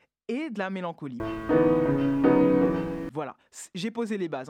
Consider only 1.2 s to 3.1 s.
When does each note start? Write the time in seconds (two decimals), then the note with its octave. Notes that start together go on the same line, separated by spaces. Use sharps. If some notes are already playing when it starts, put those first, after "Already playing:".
Already playing: A2
1.49 E3 B3 D#4
1.85 C#3
2.24 F#3 B3 D#4
2.61 E3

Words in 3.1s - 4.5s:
Voilà, j'ai posé les bases.